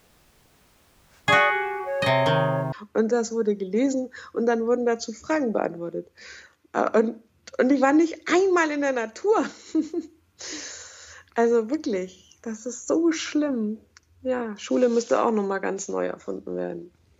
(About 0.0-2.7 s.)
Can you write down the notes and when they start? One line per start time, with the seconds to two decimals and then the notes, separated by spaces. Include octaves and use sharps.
1.28 F#4 G#4 D5 C#6 D#6
1.51 G4
1.85 C#5
2.02 C3 D#5
2.26 D#3